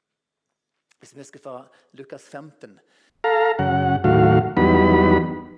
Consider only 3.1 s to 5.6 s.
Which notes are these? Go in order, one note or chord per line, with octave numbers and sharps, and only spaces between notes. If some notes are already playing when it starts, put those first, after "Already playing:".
A4 F5 A#5
F#2 C#3 F#5
D#2 A2 F#3 F#4 F5
E2 F#3 G3 B3 D#4 B5